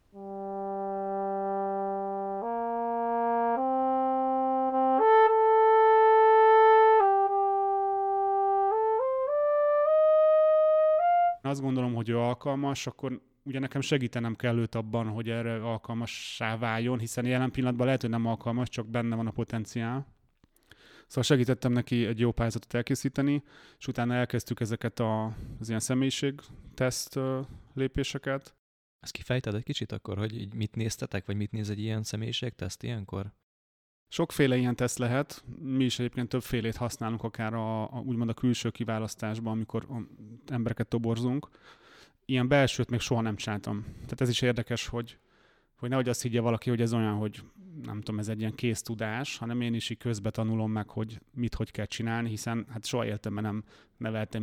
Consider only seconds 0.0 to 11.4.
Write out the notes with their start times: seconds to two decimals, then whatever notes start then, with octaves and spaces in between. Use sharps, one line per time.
0.15 G3
2.42 A#3
3.57 C4
4.71 C4
4.99 A4
5.28 A4
7.00 G4
7.29 G4
8.72 A4
8.99 C5
9.28 D5
9.86 D#5
10.99 F5